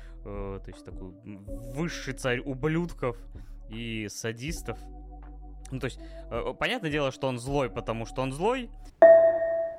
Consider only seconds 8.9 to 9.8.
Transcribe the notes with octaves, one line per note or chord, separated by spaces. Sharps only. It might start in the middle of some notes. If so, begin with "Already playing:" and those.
E5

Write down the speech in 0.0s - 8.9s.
э, то есть такой высший царь ублюдков и садистов, ну, то есть, э, понятное дело, что он злой, потому что он злой,